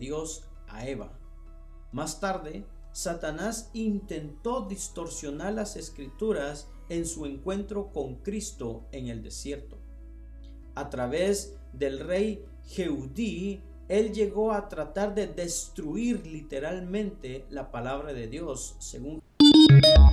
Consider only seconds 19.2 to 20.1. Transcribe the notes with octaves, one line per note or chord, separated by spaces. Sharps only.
D4
D#4
C#3
D#5
C#2